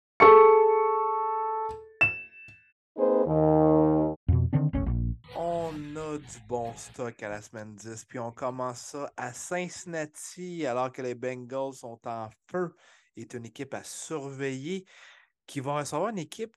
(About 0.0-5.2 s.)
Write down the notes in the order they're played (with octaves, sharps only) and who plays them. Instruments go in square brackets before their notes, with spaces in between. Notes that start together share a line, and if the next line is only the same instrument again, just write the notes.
[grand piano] G#4 A4 C#6 C#7
E7
[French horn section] A#3 C4 D#4 G#4 B4 C5
D#2 D#3
[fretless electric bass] F2 B2
D3 D#3 C4 D4
E1 A1 A2 C#4
A#1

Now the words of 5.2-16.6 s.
on a du bon stock à la semaine 10. Puis on commence ça à Cincinnati, alors que les Bengals sont en feu. est une équipe à surveiller qui va recevoir une équipe